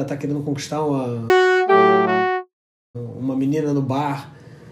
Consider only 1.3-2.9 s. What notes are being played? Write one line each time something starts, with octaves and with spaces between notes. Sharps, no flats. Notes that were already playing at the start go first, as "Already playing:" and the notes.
Already playing: F#4
A2 F#3 A3 G4
F#4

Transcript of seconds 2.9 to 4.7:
uma menina no bar.